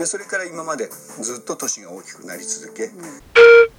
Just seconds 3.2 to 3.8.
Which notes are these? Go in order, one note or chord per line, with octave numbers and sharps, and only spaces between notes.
A#4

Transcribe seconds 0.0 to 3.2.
でそれから今までずっと都市が大きくなり続け、